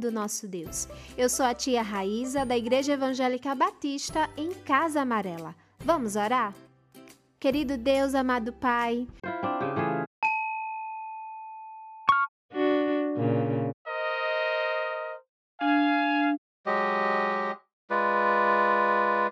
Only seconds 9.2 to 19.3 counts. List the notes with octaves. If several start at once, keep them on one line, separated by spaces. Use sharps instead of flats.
E4 F4 C5
C4 D4
C#3 G4
E3 A3 F4 G#4
A5 D#7
C#6 F6
D4 F#4
A#2 C#3
A#4 C5 D#5
D4 F5 G#5
F#3 G#3 G4 D#5
G#3 F4 B4 D5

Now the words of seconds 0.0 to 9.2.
do nosso Deus. Eu sou a tia Raíza, da Igreja Evangélica Batista, em Casa Amarela. Vamos orar? Querido Deus, amado Pai,